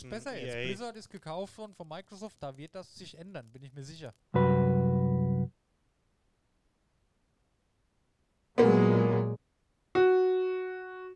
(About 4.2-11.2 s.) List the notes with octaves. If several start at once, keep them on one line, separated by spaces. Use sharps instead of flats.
C2 F#2 F#4 B4
A#2 F#3 G#3 A#3 B3
F#4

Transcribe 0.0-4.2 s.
besser jetzt. EA. Blizzard ist gekauft worden von Microsoft, da wird das sich ändern, bin ich mir sicher.